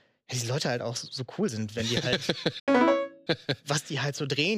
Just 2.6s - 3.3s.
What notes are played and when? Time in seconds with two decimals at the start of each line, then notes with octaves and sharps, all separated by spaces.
2.68 C#4
2.74 B3
2.81 E4
2.88 C#5